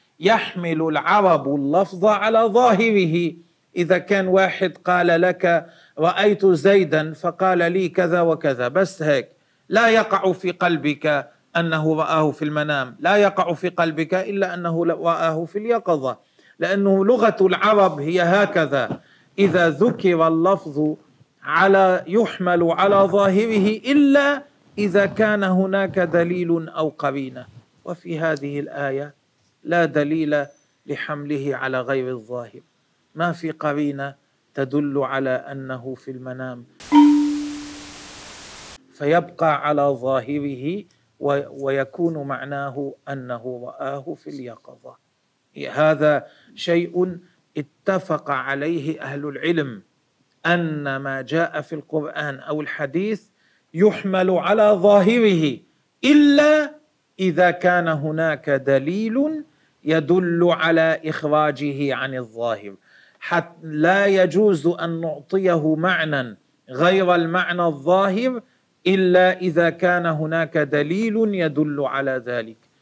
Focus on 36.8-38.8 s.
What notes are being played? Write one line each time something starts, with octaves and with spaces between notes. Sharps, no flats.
D4 A#5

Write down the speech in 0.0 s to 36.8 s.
يحمل العرب اللفظ على ظاهره. إذا كان واحد قال لك رأيت زيدا فقال لي كذا وكذا بس هيك. لا يقع في قلبك أنه رآه في المنام. لا يقع في قلبك إلا أنه رآه في اليقظة. لأنه لغة العرب هي هكذا. إذا ذكر اللفظ على يحمل على ظاهره إلا إذا كان هناك دليل أو قرينة وفي هذه الآية لا دليل لحمله على غير الظاهر. ما في قرينة تدل على أنه في المنام